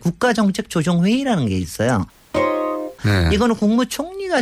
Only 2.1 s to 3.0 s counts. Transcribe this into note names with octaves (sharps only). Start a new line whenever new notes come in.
D#4 F4 G4 C5 C#5 D#5